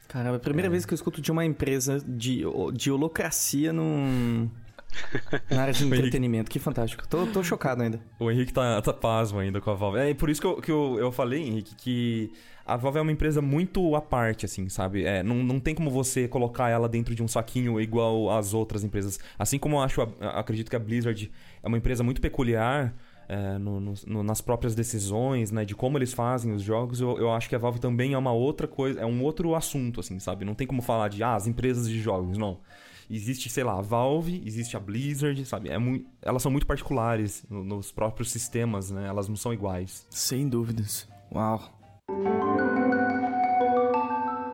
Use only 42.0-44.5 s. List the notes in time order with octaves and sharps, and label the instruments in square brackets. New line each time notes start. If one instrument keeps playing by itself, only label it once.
[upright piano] G3 [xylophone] A5
[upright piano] A3 [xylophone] F#5
[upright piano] D4 [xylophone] C6
[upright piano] C4
[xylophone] F#6
[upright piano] B3
[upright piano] C4 [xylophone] F#5
[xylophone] F#6
F#5
F#5
F#5
[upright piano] B3 [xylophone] B4
[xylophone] D6
A5
G6
E6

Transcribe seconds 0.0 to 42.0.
Caramba, é a primeira é. vez que eu escuto de uma empresa de, de holocracia num, Na área de entretenimento, que fantástico. Tô, tô chocado ainda. O Henrique tá, tá pasmo ainda com a Valve. É por isso que eu, que eu, eu falei, Henrique, que a Valve é uma empresa muito à parte, assim, sabe? É, não, não tem como você colocar ela dentro de um saquinho igual às outras empresas. Assim como eu acho, acredito que a Blizzard é uma empresa muito peculiar. É, no, no, nas próprias decisões, né, de como eles fazem os jogos, eu, eu acho que a Valve também é uma outra coisa, é um outro assunto, assim, sabe? Não tem como falar de, ah, as empresas de jogos, não. Existe, sei lá, a Valve, existe a Blizzard, sabe? É muito, elas são muito particulares no, nos próprios sistemas, né? Elas não são iguais. Sem dúvidas. Uau.